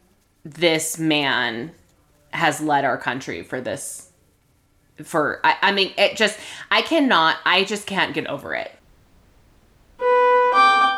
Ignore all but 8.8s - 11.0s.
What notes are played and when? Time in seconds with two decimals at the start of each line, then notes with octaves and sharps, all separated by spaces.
10.01 B4
10.54 G5 D6